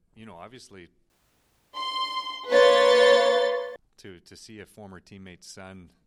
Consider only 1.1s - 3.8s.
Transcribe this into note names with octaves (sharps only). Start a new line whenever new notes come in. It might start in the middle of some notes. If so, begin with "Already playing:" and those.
C6
A#3 B4 C#5 C6 A6